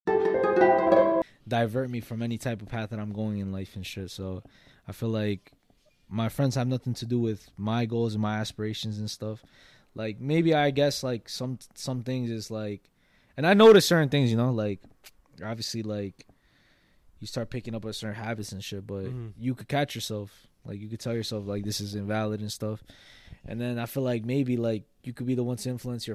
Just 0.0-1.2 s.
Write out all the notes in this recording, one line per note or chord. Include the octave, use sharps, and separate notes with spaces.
G4 A4
A4
C5
G#4
F#4
E4 G4
C5
E4 C#5
C5